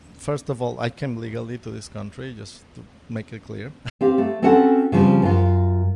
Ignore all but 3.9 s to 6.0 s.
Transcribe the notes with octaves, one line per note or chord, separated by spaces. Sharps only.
C4 G4 F5
A3
C4 C#4 F#4 A4 F#5
C#3 F3 G3 C4
F#2 F4